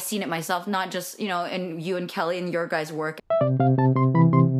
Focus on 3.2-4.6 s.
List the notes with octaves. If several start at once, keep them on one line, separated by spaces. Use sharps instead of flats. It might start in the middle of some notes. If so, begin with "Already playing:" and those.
E5
C3 D5
C3 F5
C3 A5
C3 C6
E3 B5
C3 C6